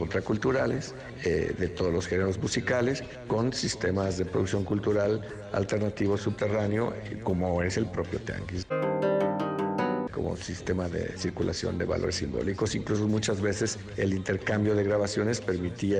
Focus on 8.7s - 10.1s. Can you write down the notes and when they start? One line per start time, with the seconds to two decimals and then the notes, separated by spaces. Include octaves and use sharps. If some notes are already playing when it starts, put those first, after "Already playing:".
Already playing: D#3 C4
8.82 G2
9.02 G3
9.20 G2
9.40 D#3
9.59 G2
9.78 F#3 B3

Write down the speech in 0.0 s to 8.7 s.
contraculturales eh, de todos los géneros musicales con sistemas de producción cultural alternativo subterráneo como es el propio Tanquis,